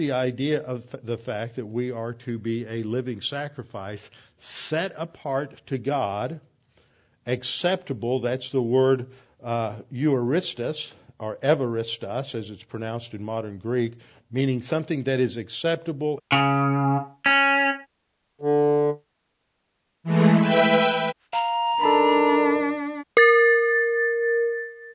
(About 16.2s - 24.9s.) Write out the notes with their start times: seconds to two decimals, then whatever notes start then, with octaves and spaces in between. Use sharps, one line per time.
16.32 C#3
17.26 C#4
18.41 D3
20.04 E3 G#3 A3
20.39 B4 E5 G5
21.33 F5 A#5
21.81 F#2 D4 D#4 A4 A#4 A5 B5
23.17 A#4 A6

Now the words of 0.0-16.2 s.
the idea of the fact that we are to be a living sacrifice set apart to God, acceptable. That's the word uh, or evaristos, as it's pronounced in modern Greek, meaning something that is acceptable